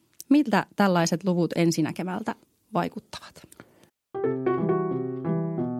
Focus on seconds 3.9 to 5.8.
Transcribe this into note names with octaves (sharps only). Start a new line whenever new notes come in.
G4
C3 A4
F#4
E3 G3
F#4
C3
E3 G3
B2